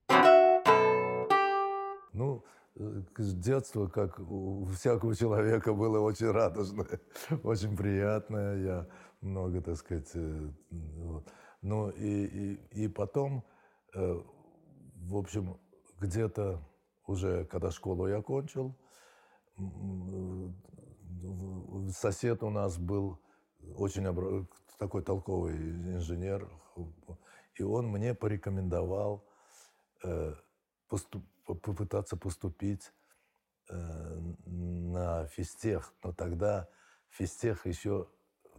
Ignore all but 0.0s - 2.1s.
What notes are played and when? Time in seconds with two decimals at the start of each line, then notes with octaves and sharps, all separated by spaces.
0.09 E2 B2 F#3 G3 C4 G4
0.23 F#4 E5
0.65 F#2 B2 A4
1.30 G4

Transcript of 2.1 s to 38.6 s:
Ну, детство, как у всякого человека, было очень радужное, очень приятное. Я много, так сказать... Э, вот. Ну, и, и, и потом, э, в общем, где-то уже, когда школу я кончил, сосед у нас был очень такой толковый инженер, и он мне порекомендовал э, поступ, попытаться поступить э, на физтех. Но тогда физтех еще